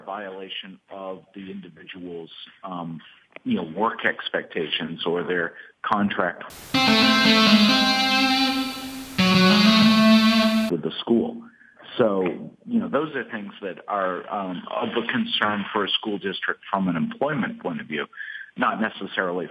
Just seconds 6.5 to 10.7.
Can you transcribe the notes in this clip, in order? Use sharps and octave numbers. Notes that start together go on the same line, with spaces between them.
C4
A3
C4
A3
G#3
C4
F#3
F#3
G#3
A3
A3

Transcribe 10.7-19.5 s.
with the school. So, you know, those are things that are um, of a concern for a school district from an employment point of view, not necessarily